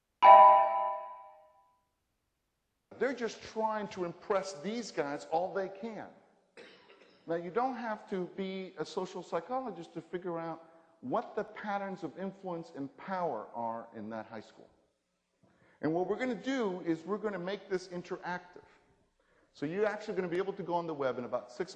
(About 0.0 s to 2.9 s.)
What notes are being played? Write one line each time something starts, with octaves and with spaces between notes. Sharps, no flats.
D#5 E5 G5 A5 B5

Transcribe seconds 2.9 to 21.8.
They're just trying to impress these guys all they can. Now, you don't have to be a social psychologist to figure out what the patterns of influence and power are in that high school. And what we're going to do is we're going to make this interactive. So you're actually going to be able to go on the web in about six